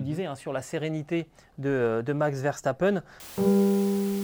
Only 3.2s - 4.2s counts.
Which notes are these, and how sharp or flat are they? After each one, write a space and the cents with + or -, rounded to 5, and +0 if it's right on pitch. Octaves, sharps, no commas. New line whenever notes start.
G3 +25 B4 -25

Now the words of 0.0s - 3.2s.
disais, hein, sur la sérénité de, Max Verstappen.